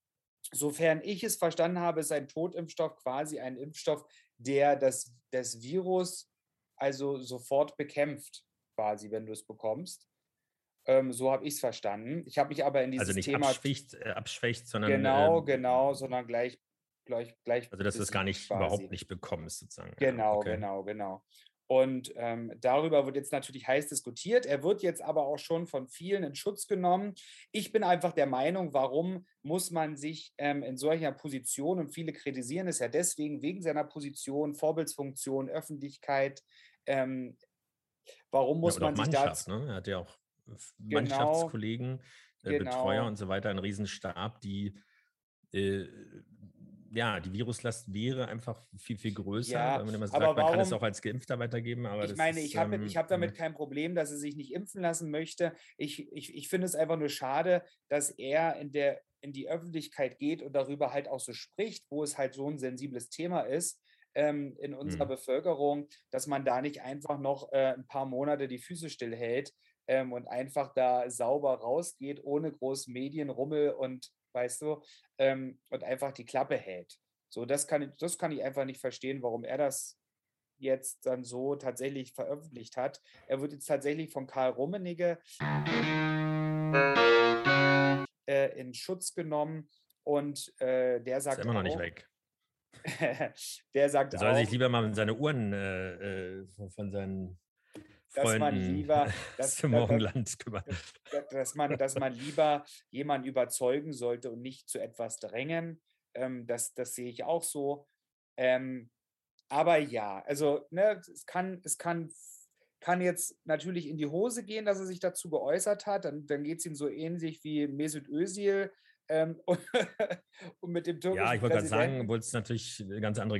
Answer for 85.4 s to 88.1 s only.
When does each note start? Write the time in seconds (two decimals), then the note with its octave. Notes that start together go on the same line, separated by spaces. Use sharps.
85.41 D2
85.67 E3 A#3
85.83 D#3
86.74 C#3
86.96 A#3 F4 A#4
87.46 C#3 F#4 C#5